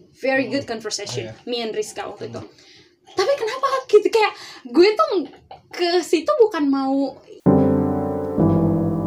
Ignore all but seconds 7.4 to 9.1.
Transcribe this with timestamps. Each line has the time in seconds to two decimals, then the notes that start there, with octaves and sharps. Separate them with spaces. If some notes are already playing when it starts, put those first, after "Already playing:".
7.46 F#2 D3 G3 C4
8.37 G#1 G2 E3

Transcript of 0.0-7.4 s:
very good conversation, Iya. me and Rizka waktu itu. Tapi kenapa gitu kayak gue tuh ke situ bukan mau